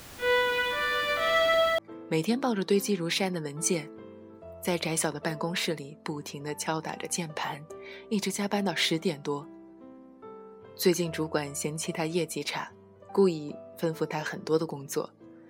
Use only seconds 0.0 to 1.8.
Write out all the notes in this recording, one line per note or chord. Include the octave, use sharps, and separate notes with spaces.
B4
D5
E5